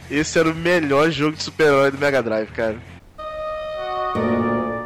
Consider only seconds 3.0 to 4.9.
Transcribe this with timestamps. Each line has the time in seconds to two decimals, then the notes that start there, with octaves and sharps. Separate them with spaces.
3.19 D#5
3.76 F#4
4.15 D2 A#2 D5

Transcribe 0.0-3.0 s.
Esse era o melhor jogo de super-herói do Mega Drive, cara.